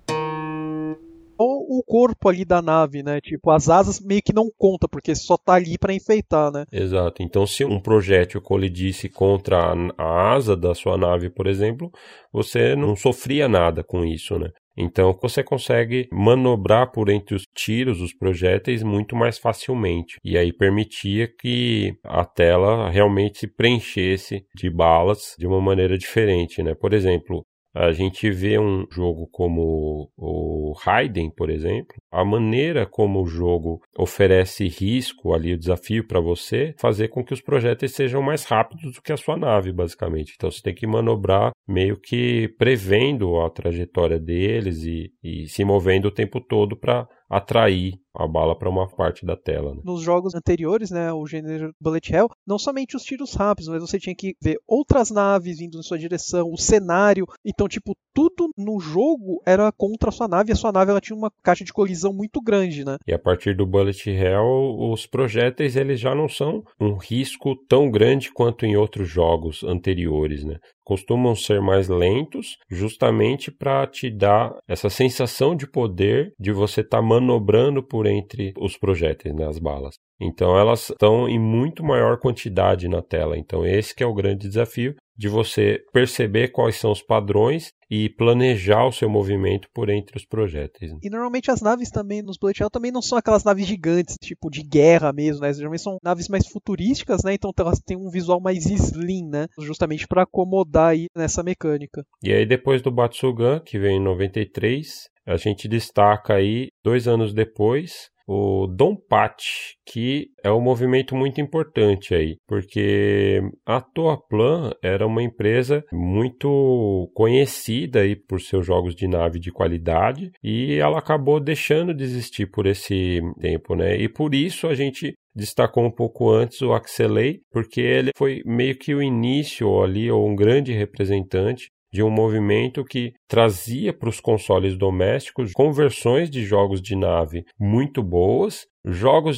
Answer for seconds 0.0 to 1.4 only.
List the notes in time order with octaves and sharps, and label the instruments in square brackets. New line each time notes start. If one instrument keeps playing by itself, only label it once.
[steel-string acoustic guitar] D#3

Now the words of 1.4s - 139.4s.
o corpo ali da nave, né? Tipo, as asas meio que não conta, porque só tá ali para enfeitar, né? Exato. Então, se um projétil colidisse contra a asa da sua nave, por exemplo, você não sofria nada com isso, né? Então você consegue manobrar por entre os tiros, os projéteis, muito mais facilmente. E aí permitia que a tela realmente se preenchesse de balas de uma maneira diferente, né? Por exemplo, A gente vê um jogo como o Raiden, por exemplo, a maneira como o jogo oferece risco ali, o desafio para você, fazer com que os projéteis sejam mais rápidos do que a sua nave, basicamente. Então você tem que manobrar meio que prevendo a trajetória deles e, e se movendo o tempo todo para atrair a bala para uma parte da tela. Né? Nos jogos anteriores, né, o gênero Bullet Hell, não somente os tiros rápidos, mas você tinha que ver outras naves vindo em sua direção, o cenário. Então, tipo, tudo no jogo era contra a sua nave e a sua nave ela tinha uma caixa de colisão muito grande, né? E a partir do Bullet Hell, os projéteis eles já não são um risco tão grande quanto em outros jogos anteriores, né? costumam ser mais lentos, justamente para te dar essa sensação de poder de você estar tá manobrando por entre os projéteis, né, as balas. Então elas estão em muito maior quantidade na tela. Então esse que é o grande desafio de você perceber quais são os padrões e planejar o seu movimento por entre os projéteis. Né? E normalmente as naves também nos Bullet Hell também não são aquelas naves gigantes, tipo de guerra mesmo, né? Geralmente são naves mais futurísticas, né? Então elas têm um visual mais slim, né? Justamente para acomodar aí nessa mecânica. E aí depois do Batsugan, que vem em 93, a gente destaca aí dois anos depois o Donpat, que é um movimento muito importante aí, porque a Toaplan era uma empresa muito conhecida aí por seus jogos de nave de qualidade e ela acabou deixando de existir por esse tempo, né? E por isso a gente destacou um pouco antes o Axelay, porque ele foi meio que o início ali, ou um grande representante de um movimento que trazia para os consoles domésticos conversões de jogos de nave muito boas, jogos